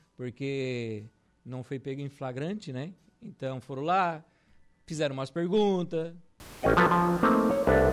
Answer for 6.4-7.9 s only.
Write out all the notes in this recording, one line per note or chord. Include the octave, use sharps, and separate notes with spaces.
A1 C#4 G4 D#5 F#5 G5
F3 F#3 B3 A4 B4
F3
A3 A#3 C4 D#4 B4
C#5
C2 D4 A4 B4